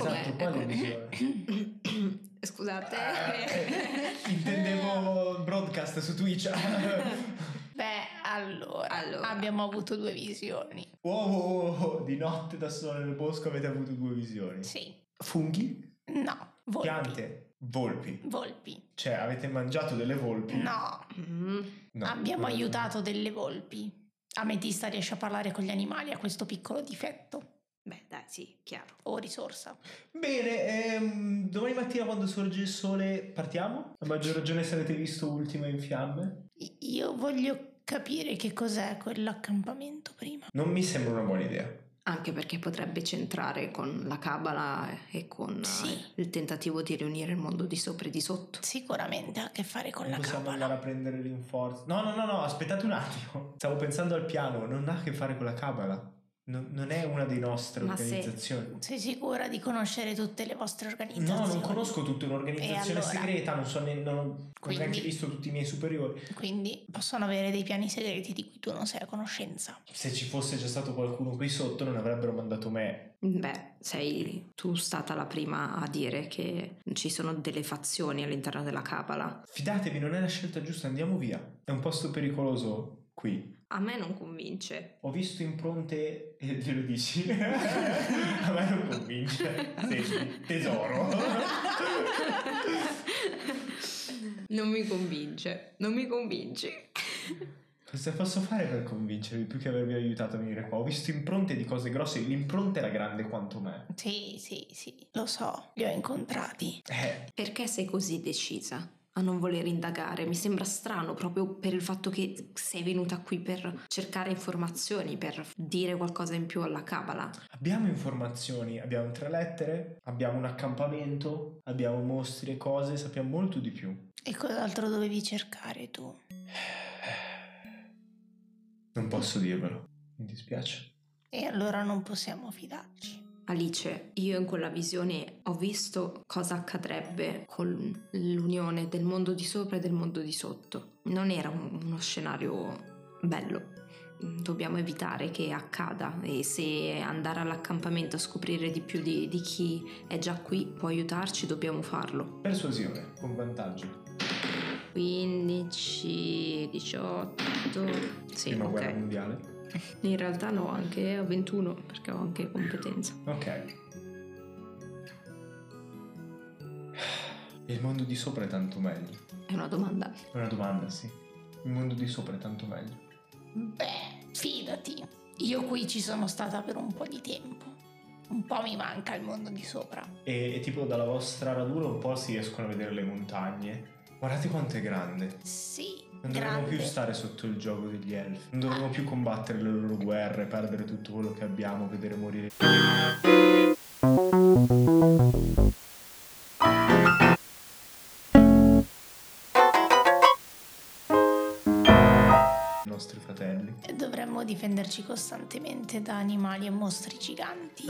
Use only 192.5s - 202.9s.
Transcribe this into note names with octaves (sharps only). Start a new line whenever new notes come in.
B2 D#3 G3 G6 G#6
F#3 D#4 F4 B4 C5
C3
F#3
F#3
B2
B2
E3
E3
B2
E1
G#1
A#1 E4 B5 D#6
C2 F3 G#3
D#6 F6 E7
F1 E2 E3 F3 D#7 E7
F1 A3 C#4
B3 C4 F#4 A4
F#3 G#3 E4
C3 B3 B5
F3 C#5
C5 C#5 B5 C#6
D#4 G#4 C5
G#2
G#1 B2 E5 A6 D7 G7
E5 G5 A#5 D#6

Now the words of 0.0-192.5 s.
Esatto, Ecco. quale visione? Scusate. Eh, intendevo broadcast su Twitch. Beh, allora, Allora. abbiamo avuto due visioni. wow, wow, wow, di notte da sole nel bosco avete avuto due visioni. Sì, Funghi? no, volpi. Piante? Volpi? Volpi. Cioè, avete mangiato delle volpi? No, Mm, No, abbiamo aiutato delle volpi. Ametista riesce a parlare con gli animali, ha questo piccolo difetto Beh, dai, sì, chiaro. o risorsa. Bene, ehm, domani mattina quando sorge il sole partiamo? A maggior ragione se avete visto Ultima in fiamme? Io voglio capire che cos'è quell'accampamento prima. Non mi sembra una buona idea. Anche perché potrebbe centrare con la cabala e con eh, Sì. il tentativo di riunire il mondo di sopra e di sotto. Sicuramente ha a che fare con Non la possiamo cabala. andare a prendere rinforzi. No, no, no, no, aspettate un attimo. Stavo pensando al piano, non ha a che fare con la cabala. Non, non è una delle nostre Ma se- organizzazioni. Sei sicura di conoscere tutte le vostre organizzazioni? No, non conosco tutta un'organizzazione allora? segreta, non so ne- non, Quindi? neanche visto tutti i miei superiori. Quindi possono avere dei piani segreti di cui tu non sei a conoscenza. Se ci fosse già stato qualcuno qui sotto non avrebbero mandato me. Beh, sei tu stata la prima a dire che ci sono delle fazioni all'interno della cabala. Fidatevi, non è la scelta giusta, andiamo via. È un posto pericoloso qui. A me non convince. Ho visto impronte e glielo dici. A me non convince. Senti, tesoro. Non mi convince, non mi convinci. Cosa posso fare per convincervi più che avervi aiutato a venire qua? Ho visto impronte di cose grosse, l'impronta era grande quanto me. Sì, sì, sì, lo so, li ho incontrati. Eh, Perché sei così decisa a non voler indagare? Mi sembra strano proprio per il fatto che sei venuta qui per cercare informazioni, per dire qualcosa in più alla cabala. abbiamo informazioni, abbiamo tre lettere, abbiamo un accampamento, abbiamo mostri e cose, sappiamo molto di più. E cos'altro dovevi cercare tu? Non posso dirvelo, mi dispiace. E allora non possiamo fidarci. Alice, io in quella visione ho visto cosa accadrebbe con l'unione del mondo di sopra e del mondo di sotto. Non era un- uno scenario bello. Dobbiamo evitare che accada e se andare all'accampamento a scoprire di più di, di chi è già qui può aiutarci, dobbiamo farlo. Persuasione, con vantaggio. 15, 18, sì, Prima guerra ok. mondiale. In realtà no, anche a 21 perché ho anche competenza. Ok. Il mondo di sopra è tanto meglio. È una domanda. È una domanda, sì. Il mondo di sopra è tanto meglio. Beh, fidati, io qui ci sono stata per un po' di tempo. Un po' mi manca il mondo di sopra. E, e tipo dalla vostra radura un po' si riescono a vedere le montagne. Guardate quanto è grande. Sì, Non dovremmo grande. più stare sotto il gioco degli elfi. Non dovremmo più combattere le loro guerre, perdere tutto quello che abbiamo, vedere morire i